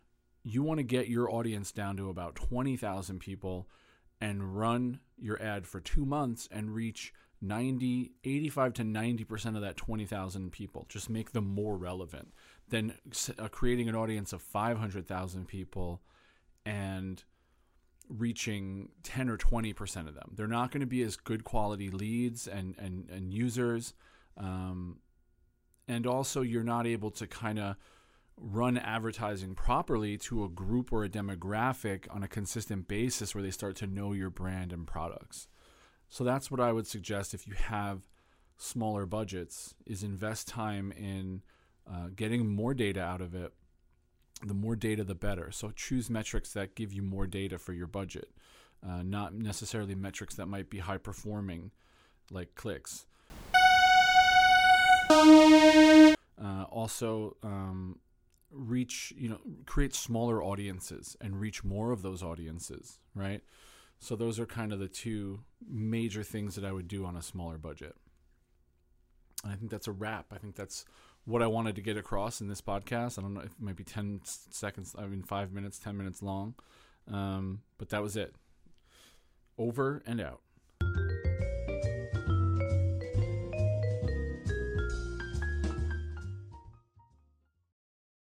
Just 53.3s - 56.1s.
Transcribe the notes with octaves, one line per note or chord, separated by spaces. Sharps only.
F#5
D#4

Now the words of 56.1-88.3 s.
Uh, also, um, reach you know create smaller audiences and reach more of those audiences, right? So those are kind of the two major things that I would do on a smaller budget. And I think that's a wrap. I think that's what I wanted to get across in this podcast. I don't know if it might be 10 seconds, I mean, five minutes, 10 minutes long. Um, but that was it. Over and out.